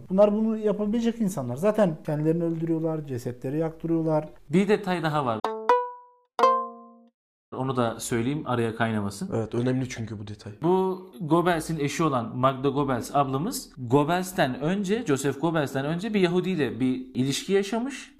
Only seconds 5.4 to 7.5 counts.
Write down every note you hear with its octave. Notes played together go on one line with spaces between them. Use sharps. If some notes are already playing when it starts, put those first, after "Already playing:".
A3
B4
A#3 C5